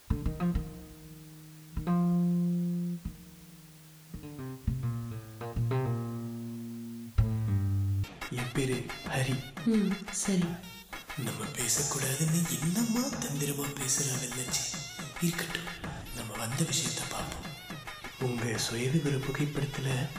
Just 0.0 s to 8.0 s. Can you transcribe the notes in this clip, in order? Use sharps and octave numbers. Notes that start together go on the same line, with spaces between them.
D3
D#3
F3
D#3
D#3
F3
D#3
D#3
D3
C3
C3
A#2
A2
A#2
A#2
C3
A#2
A2
G2